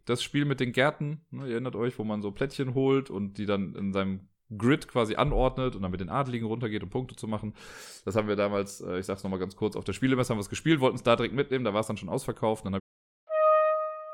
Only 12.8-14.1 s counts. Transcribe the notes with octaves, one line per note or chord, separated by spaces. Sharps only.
D#5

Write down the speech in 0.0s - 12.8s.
Das Spiel mit den Gärten, ne, ihr erinnert euch, wo man so Plättchen holt und die dann in seinem Grid quasi anordnet und dann mit den Adligen runtergeht, um Punkte zu machen. Das haben wir damals, äh, ich sag's nochmal ganz kurz, auf der Spielemesse haben wir es gespielt, wollten es da direkt mitnehmen, da war es dann schon ausverkauft, dann habe